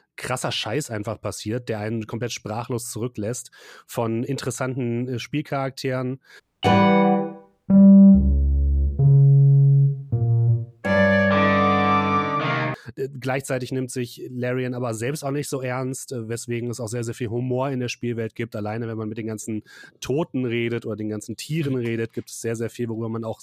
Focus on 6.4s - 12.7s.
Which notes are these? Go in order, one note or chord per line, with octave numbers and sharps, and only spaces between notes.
E3 G3 B4 F#5
G3
C#2
C#3
A#2
G2 F#3 C#5 D5
D3 C#4 D#4 D6
C3 D#3 G#3 A#3